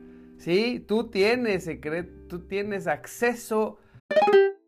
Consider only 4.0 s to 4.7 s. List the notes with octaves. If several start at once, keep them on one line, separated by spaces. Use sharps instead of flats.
D5
D#5
G#5
G#4
G4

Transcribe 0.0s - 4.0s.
Sí, tú tienes, tú tienes acceso